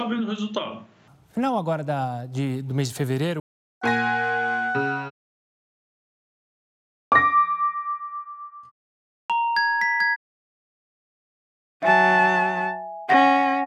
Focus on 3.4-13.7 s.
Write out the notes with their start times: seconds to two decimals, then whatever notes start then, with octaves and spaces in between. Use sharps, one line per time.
3.83 A#2 F#5 G#5 A#6
4.75 C#3
7.12 D6 A#6
9.30 A#5
9.56 G#6
9.81 B6
10.00 G#6
11.83 F#3 E5 G#5 A5
13.09 C#4 F#5 A#6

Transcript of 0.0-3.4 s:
vendo o resultado. Final agora da, de, do mês de fevereiro,